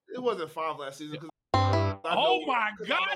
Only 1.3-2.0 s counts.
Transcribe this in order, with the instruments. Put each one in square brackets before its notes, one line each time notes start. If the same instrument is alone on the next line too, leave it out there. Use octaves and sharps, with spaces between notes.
[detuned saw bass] G2 [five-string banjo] C4
[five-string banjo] E4